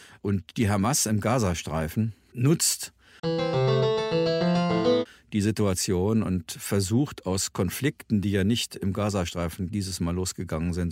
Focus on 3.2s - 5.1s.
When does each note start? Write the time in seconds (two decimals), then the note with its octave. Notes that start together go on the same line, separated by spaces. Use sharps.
3.24 E3
3.39 C4
3.53 C3
3.68 A3
3.82 A3
3.98 A4
4.12 E3
4.26 E4
4.41 F3
4.55 F4
4.70 A2
4.85 B3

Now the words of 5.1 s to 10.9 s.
die Situation und versucht aus Konflikten, die ja nicht im Gazastreifen dieses Mal losgegangen sind,